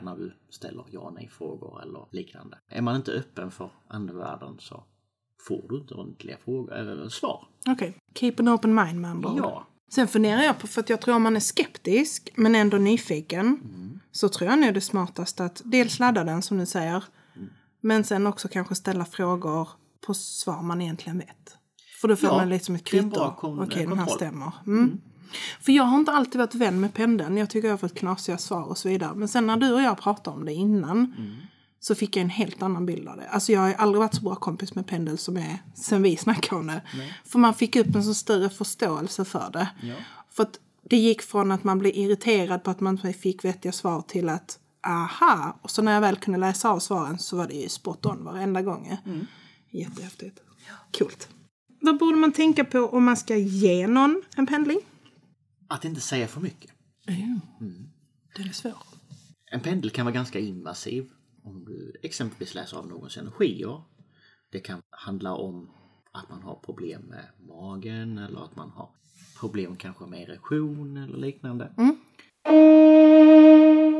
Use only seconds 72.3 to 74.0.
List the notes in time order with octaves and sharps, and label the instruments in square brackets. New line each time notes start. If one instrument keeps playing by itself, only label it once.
[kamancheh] D#4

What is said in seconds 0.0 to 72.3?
när du ställer ja och nej frågor eller liknande. Är man inte öppen för andevärlden så får du inte ordentliga frågor, eller svar. Okej, keep an open mind med andra. Ja, Sen funderar jag på, för att jag tror om man är skeptisk men ändå nyfiken. Så tror jag nu det smartaste att dels ladda den som du säger. Men sen också kanske ställa frågor på svar man egentligen vet. För då får Ja, man lite som ett kvitto. Okej, den här stämmer. Mm. För jag har inte alltid varit vän med pendeln. Jag tycker jag har fått knasiga svar och så vidare. Men sen när du och jag pratade om det innan. Så fick jag en helt annan bild av det. Alltså jag har aldrig varit så bra kompis med pendel som jag är sen vi snackade om det. För man fick upp en så större förståelse för det. Ja. För att det gick från att man blev irriterad på att man inte fick vettiga svar till att aha. Och så när jag väl kunde läsa av svaren så var det ju spot on varenda gång. Jättehäftigt. Coolt. Vad borde man tänka på om man ska ge någon en pendling? att inte säga för mycket. Den är svår. En pendel kan vara ganska invasiv. Om du exempelvis läser av någons energier. Det kan handla om att man har problem med magen eller att man har problem kanske med erektion eller liknande.